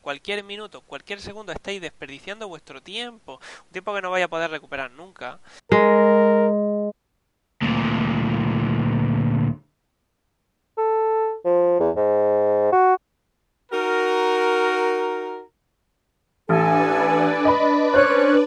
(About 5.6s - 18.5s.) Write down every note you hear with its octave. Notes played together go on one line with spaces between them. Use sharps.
G#3 A#4
D2 A#2
A4
F3
E2
G#2
F#4
D#4 F#4 A#4
A1 D4 A4 B4 D5 G#5
D#5 B5
C#4 C5 C#5 F#6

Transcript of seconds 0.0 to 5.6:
cualquier minuto, cualquier segundo estáis desperdiciando vuestro tiempo, un tiempo que no vais a poder recuperar nunca,